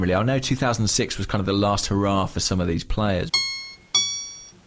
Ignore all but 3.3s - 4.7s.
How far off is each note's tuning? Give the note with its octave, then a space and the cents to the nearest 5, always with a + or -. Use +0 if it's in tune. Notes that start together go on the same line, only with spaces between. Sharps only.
C#6 -40
C#6 +35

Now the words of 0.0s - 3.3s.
Really, I know 2006 was kind of the last hurrah for some of these players,